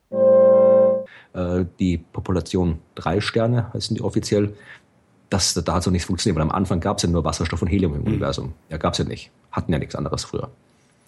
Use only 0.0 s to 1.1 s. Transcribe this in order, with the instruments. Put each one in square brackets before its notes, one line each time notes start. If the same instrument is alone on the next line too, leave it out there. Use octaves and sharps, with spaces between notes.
[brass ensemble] A2 G3 C5